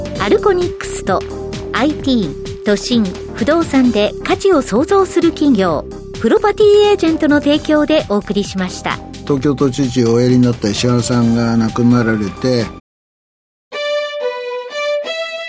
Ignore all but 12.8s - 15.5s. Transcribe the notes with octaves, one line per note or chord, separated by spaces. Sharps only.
D5
B4
D5
E5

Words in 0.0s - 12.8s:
アルコニックスと IT 都心 不動産で価値を創造する企業プロパティエージェントの提供でお送りしました。東京都知事をおやりになった石原さんが亡くなられて